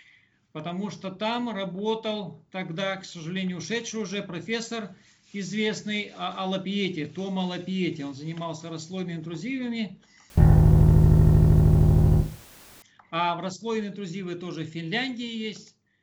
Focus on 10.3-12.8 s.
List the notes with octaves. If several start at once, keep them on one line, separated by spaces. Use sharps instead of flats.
D#1 G#1